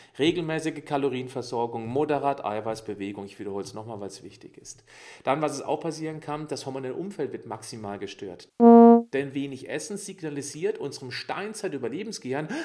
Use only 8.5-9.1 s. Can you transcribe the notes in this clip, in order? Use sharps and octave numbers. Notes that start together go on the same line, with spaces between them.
A#3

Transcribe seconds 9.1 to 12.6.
Denn wenig Essen signalisiert unserem Steinzeit-Überlebensgehirn,